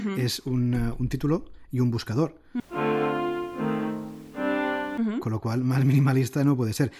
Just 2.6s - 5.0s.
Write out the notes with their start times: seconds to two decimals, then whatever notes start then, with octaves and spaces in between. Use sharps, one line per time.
2.73 D3 A3 C4 F4
3.56 D#3 A3 C4
4.38 G3 C4 D4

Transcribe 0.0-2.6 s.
es un, uh, un título y un buscador,